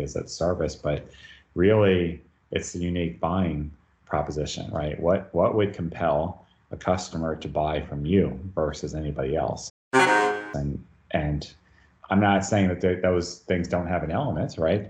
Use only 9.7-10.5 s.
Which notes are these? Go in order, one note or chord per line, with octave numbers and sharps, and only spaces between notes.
C3
F#3
G#2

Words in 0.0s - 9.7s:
Is it service? But really, it's the unique buying proposition, right? What what would compel a customer to buy from you versus anybody else.